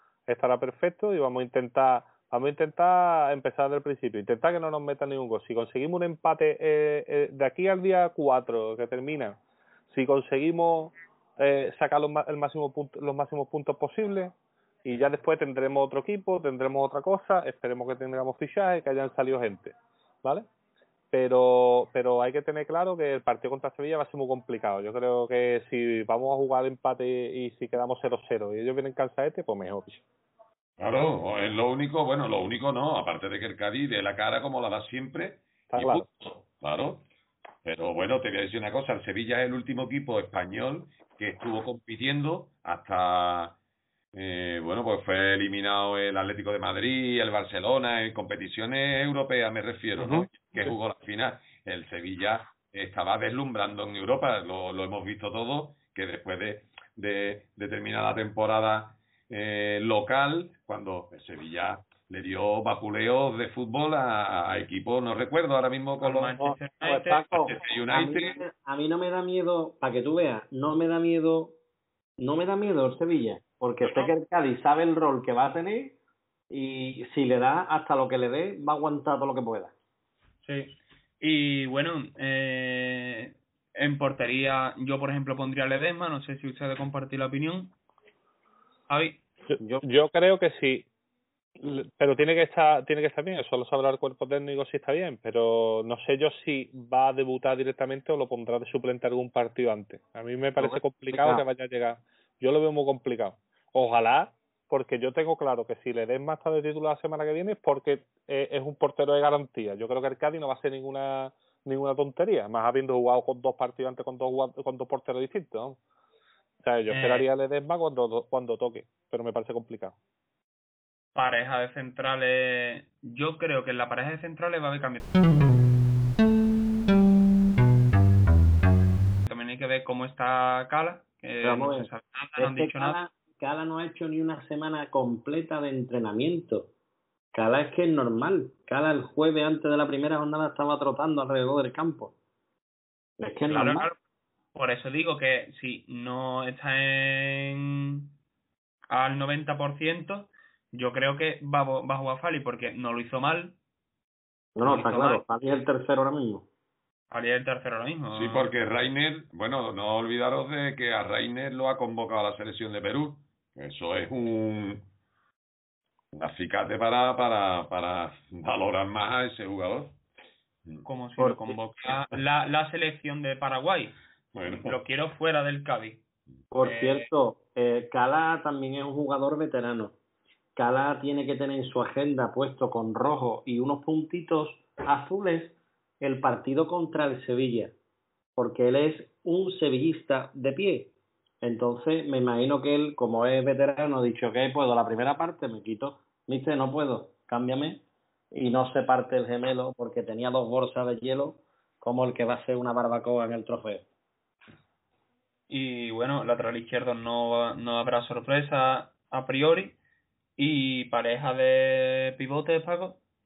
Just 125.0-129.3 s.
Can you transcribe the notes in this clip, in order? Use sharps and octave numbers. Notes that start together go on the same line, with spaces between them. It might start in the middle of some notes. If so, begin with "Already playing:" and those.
F#3
E3
D3
C#3
B2
A3
G3
B2
G2
E2
F#2
G2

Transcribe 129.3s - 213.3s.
También hay que ver cómo está Cala, que no se sabe nada, no han dicho nada. Cala no ha hecho ni una semana completa de entrenamiento. Cala es que es normal. Cala el jueves antes de la primera jornada estaba trotando alrededor del campo. Es que es normal. Por eso digo que si no está en al 90%, yo creo que va, va a jugar Fali porque no lo hizo mal. No, no, está claro. Fali es el tercero ahora mismo. Fali es el tercero ahora mismo. Sí, porque Rainer, bueno, no olvidaros de que a Rainer lo ha convocado a la selección de Perú. Eso es un, un acicate para, para, para valorar más a ese jugador. Como si lo convoca la, la selección de Paraguay. Bueno. Lo quiero fuera del Cádiz. Por eh, cierto, eh, Cala también es un jugador veterano. Cala tiene que tener en su agenda puesto con rojo y unos puntitos azules el partido contra el Sevilla, porque él es un sevillista de pie. Entonces, me imagino que él, como es veterano, ha dicho que puedo la primera parte, me quito, viste, no puedo, cámbiame, y no se parte el gemelo porque tenía dos bolsas de hielo, como el que va a ser una barbacoa en el trofeo. Y bueno, lateral izquierdo no, no habrá sorpresa a priori. Y pareja de pivote, Paco.